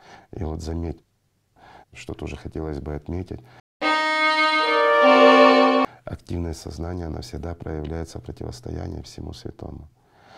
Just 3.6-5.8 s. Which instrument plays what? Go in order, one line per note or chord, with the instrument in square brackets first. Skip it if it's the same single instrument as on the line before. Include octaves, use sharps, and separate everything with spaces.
[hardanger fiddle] D#4
[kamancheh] A#4 D5
[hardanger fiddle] C4 F#4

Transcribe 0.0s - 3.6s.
И вот заметь, что тоже хотелось бы отметить,